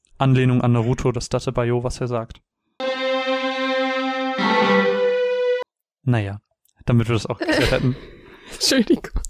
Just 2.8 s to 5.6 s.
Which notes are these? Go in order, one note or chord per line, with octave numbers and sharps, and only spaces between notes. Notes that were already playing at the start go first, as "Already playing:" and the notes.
Already playing: C4 C5
G3
A3 B4
G3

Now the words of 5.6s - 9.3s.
Naja, damit wir das auch geklärt hätten. Entschuldigung.